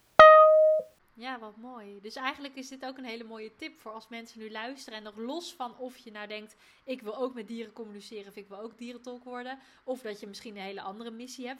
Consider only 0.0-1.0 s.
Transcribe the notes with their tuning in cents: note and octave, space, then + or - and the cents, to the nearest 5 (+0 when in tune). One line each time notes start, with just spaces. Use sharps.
D#5 +5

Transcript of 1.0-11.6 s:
Ja, wat mooi. Dus eigenlijk is dit ook een hele mooie tip voor als mensen nu luisteren. En nog los van of je nou denkt, ik wil ook met dieren communiceren of ik wil ook dierentolk worden. Of dat je misschien een hele andere missie hebt.